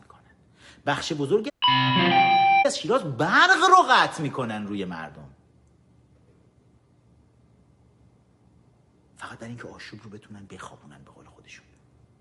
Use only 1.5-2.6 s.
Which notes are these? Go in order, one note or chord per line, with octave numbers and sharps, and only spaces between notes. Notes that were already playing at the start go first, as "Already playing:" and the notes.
C3 B5
F#3 F4
G5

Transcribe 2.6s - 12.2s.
از شیراز برق رو قطع می‌کنن روی مردم. فقط برای اینکه آشوب رو بتونن بخوابونن به قول خودشون.